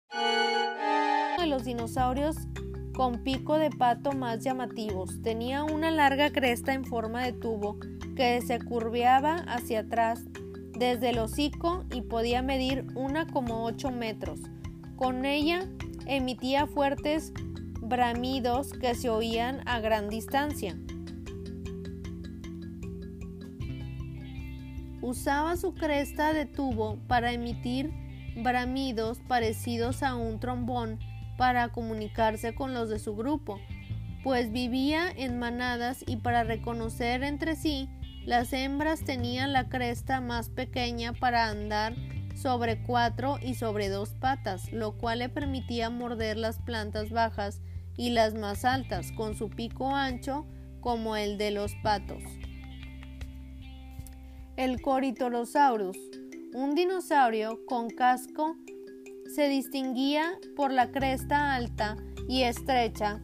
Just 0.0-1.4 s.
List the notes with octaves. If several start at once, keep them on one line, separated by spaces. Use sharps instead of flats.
A#3 G4 A4 G#5 F#6 C#7
D4 G#4 D#5 G5 A5